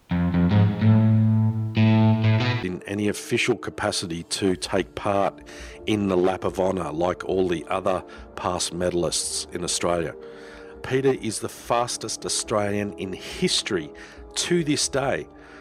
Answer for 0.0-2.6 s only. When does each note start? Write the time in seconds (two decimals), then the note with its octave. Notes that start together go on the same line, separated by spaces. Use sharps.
0.11 F2
0.34 F2
0.51 G#2
0.82 A2
1.77 A2
2.24 A2
2.40 B2